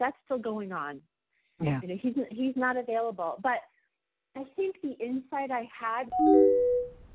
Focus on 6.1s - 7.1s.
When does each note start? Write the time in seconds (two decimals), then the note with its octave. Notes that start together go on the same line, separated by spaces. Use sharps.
6.12 F#5
6.19 D#4
6.26 G4
6.34 B4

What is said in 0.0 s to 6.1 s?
that's still going on. Yeah. You know he's he's not available. But i think the insight i had